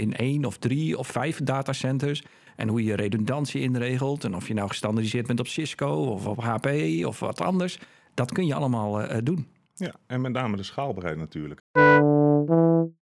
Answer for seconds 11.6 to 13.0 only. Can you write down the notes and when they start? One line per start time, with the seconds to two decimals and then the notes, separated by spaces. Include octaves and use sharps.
11.76 D3 B4
12.49 E3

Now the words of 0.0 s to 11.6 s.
In één of drie of vijf datacenters. En hoe je redundantie inregelt. En of je nou gestandardiseerd bent op Cisco of op HP of wat anders. Dat kun je allemaal uh, doen. Ja, en met name de schaalbaarheid natuurlijk.